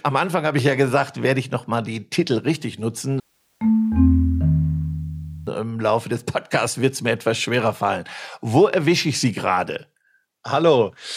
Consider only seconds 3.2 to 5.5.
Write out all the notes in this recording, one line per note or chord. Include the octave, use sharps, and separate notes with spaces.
A3
E2 C4
D#3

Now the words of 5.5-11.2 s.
Im Laufe des Podcasts wird es mir etwas schwerer fallen. Wo erwische ich Sie gerade? Hallo,